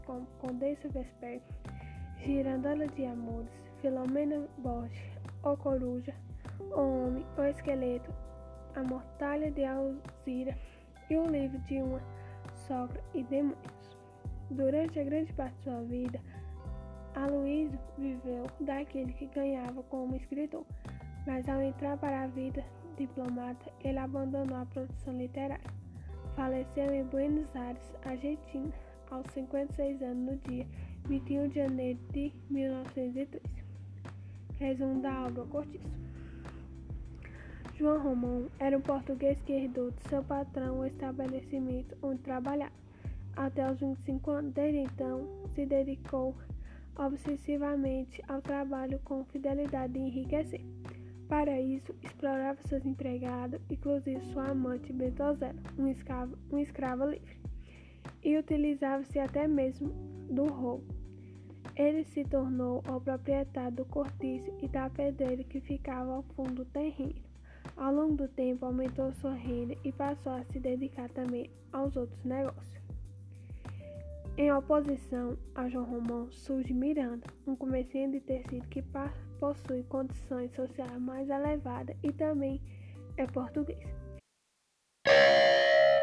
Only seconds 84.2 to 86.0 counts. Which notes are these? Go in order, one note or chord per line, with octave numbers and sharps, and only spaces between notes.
C#5 D#5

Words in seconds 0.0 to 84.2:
como Condessa Vesper, Girandola de Amores, Filomena Borges, O Coruja, O Homem, O Esqueleto, A Mortalha de Alzira e o livro de uma sogra e demônios. Durante a grande parte de sua vida, Aloysio viveu daquele que ganhava como escritor, mas ao entrar para a vida diplomata, ele abandonou a produção literária. Faleceu em Buenos Aires, Argentina, aos 56 anos no dia 21 de janeiro de 1903. Resumo da obra Cortiço. João Romão era um português que herdou de seu patrão o estabelecimento onde trabalhava até os 25 anos. Desde então, se dedicou obsessivamente ao trabalho com fidelidade de enriquecer. Para isso, explorava seus empregados, inclusive sua amante Bentozela, um escravo, um escravo livre, e utilizava-se até mesmo do roubo. Ele se tornou o proprietário do cortiço e da pedreira que ficava ao fundo do terreno. Ao longo do tempo, aumentou sua renda e passou a se dedicar também aos outros negócios. Em oposição a João Romão surge Miranda, um comerciante de tecido que possui condições sociais mais elevadas e também é português.